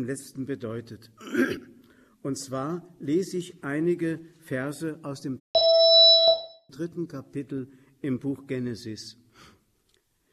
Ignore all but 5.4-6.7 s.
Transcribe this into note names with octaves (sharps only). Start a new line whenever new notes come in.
E5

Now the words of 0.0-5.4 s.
letzten bedeutet. Und zwar lese ich einige Verse aus dem